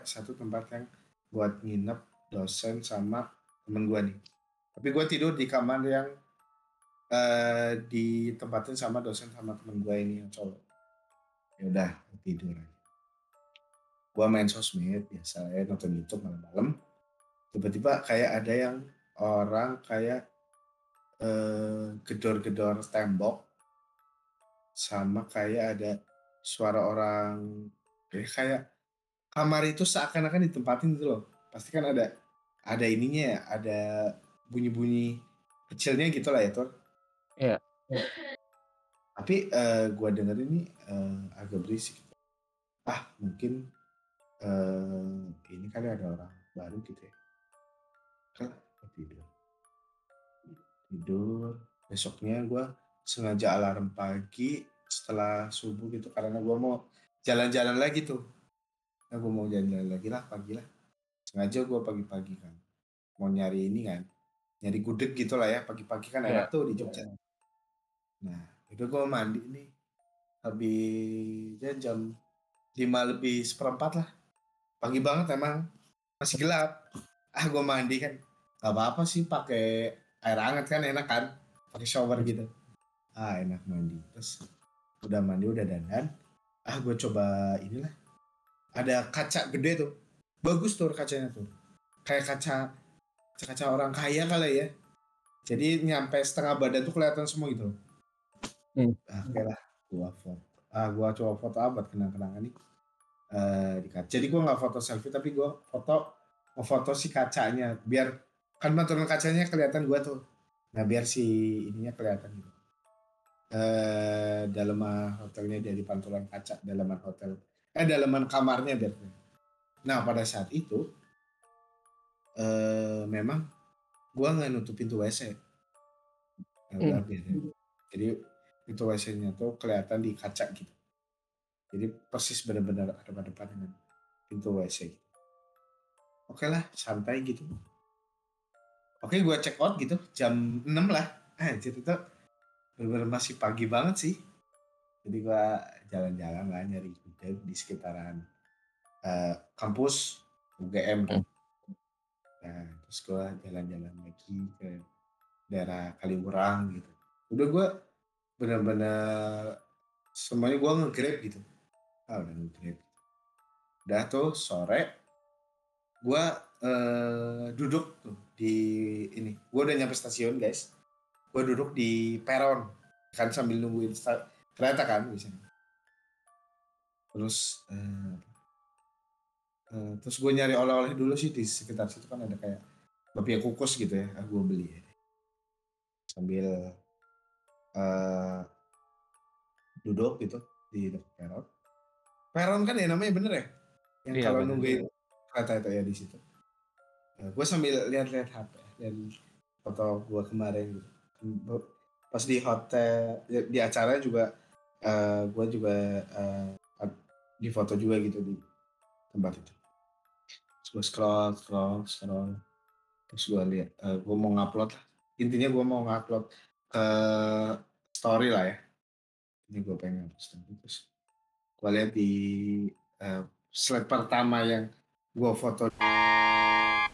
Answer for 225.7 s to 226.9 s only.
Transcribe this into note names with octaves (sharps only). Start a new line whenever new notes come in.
A2 G#5 A#5 C6 D6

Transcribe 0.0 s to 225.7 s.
satu tempat yang buat nginep dosen sama temen gue nih. Tapi gue tidur di kamar yang uh, ditempatin sama dosen sama temen gue ini yang cowok. Ya udah tidur gue main sosmed biasa ya nonton YouTube malam-malam tiba-tiba kayak ada yang orang kayak Eh, gedor-gedor tembok sama kayak ada suara orang. Kayak kayak kamar itu seakan-akan ditempatin gitu loh. Pasti kan ada ada ininya ya ada bunyi-bunyi kecilnya gitu lah ya tuh iya. Tapi uh, gua denger ini uh, agak berisik. Ah mungkin uh, ini kali ada orang baru gitu ya tidur. Tidur. Besoknya gue sengaja alarm pagi setelah subuh gitu karena gue mau jalan-jalan lagi tuh. Nah gue mau jalan-jalan lagi lah pagi lah. Sengaja gue pagi-pagi kan. Mau nyari ini kan nyari gudeg gitu lah ya pagi-pagi kan enak yeah. tuh di Jogja. Nah itu gue mandi nih habis ya jam lima lebih seperempat lah. Pagi banget emang masih gelap ah gue mandi kan. Gak apa-apa sih pakai air hangat kan enak kan? Pakai shower gitu. Ah enak mandi. Terus udah mandi udah dandan. Ah gue coba inilah. Ada kaca gede tuh. Bagus tuh kacanya tuh. Kayak kaca kaca, kaca orang kaya kali ya. Jadi nyampe setengah badan tuh kelihatan semua gitu. Hmm. ah oke lah. Gua foto. Ah gua coba foto buat kenang-kenangan nih. Uh, di kaca. Jadi gua nggak foto selfie tapi gua foto foto si kacanya. Biar kan pantulan kacanya kelihatan gua tuh. Nah biar si ininya kelihatan gitu. Eh dalaman hotelnya dari pantulan kaca dalaman hotel. Eh dalaman kamarnya biar nah pada saat itu eh memang gua nggak nutup pintu WC nah, hmm. jadi pintu WC-nya tuh kelihatan di kaca gitu. Jadi persis benar-benar ada pada depan dengan pintu WC oke lah santai gitu Oke gue check out gitu jam 6 lah. Anjir itu benar-benar masih pagi banget sih. Jadi gue jalan-jalan lah nyari ide di sekitaran uh, kampus UGM. Hmm. Nah, terus gue jalan-jalan lagi ke daerah Kaliurang gitu. Udah gue benar-benar semuanya gue nge-grab gitu. Ah udah nge-grab. Udah tuh sore gue uh, duduk tuh di ini. Gue udah nyampe stasiun guys. Gue duduk di peron. Kan sambil nungguin kereta kan misalnya terus uh, uh, terus gue nyari oleh-oleh dulu sih di sekitar situ kan ada kayak bapia kukus gitu ya. Ah, gue beli. Ya. sambil uh, duduk gitu di peron. Peron kan ya namanya bener ya? Yang Iya, kalau nungguin kereta itu ya di situ. Nah, gue sambil lihat-lihat HP dan foto gue kemarin gitu. Pas di hotel di, di acara juga eh gue juga eh, di foto juga gitu di tempat itu. Terus gue scroll, scroll, scroll. Terus gue lihat, eh, gue mau ngupload. Intinya gue mau ngupload ke story lah ya. Ini gue pengen terus. Gue lihat di eh, slide pertama yang gue foto